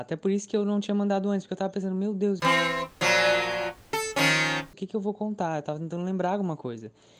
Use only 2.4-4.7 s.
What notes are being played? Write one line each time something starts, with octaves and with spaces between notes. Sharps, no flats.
E3 C4
A#2 F3 F#3
A4
D#3 F3 C#4